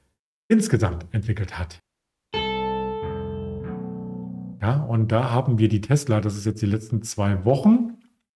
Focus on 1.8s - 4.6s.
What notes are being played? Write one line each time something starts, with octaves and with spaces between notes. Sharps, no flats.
C2 A4
C2 F2 C3
B2 F#3 A3